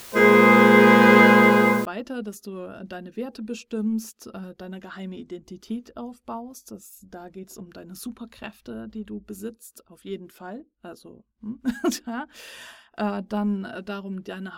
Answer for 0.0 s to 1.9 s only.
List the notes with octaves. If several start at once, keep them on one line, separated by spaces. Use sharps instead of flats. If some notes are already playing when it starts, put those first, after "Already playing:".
A#2 G#3 G#4 B4 C5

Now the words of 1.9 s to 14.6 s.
weiter, dass du äh, deine Werte bestimmst, äh, deine geheime Identität aufbaust. Das, da geht's um deine Superkräfte, die du besitzt, auf jeden Fall. Also hm, ja. äh, dann darum, deine